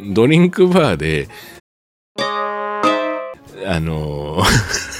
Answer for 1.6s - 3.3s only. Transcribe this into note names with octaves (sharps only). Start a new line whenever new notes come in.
G#3 C#5 D#5 D6
D#4 C5 D5 E5 D#6